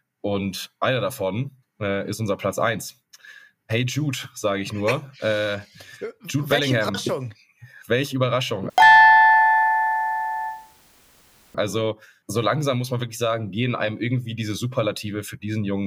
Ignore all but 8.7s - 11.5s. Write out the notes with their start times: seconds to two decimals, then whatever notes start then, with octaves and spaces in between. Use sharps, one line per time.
8.78 F#5 A5 A6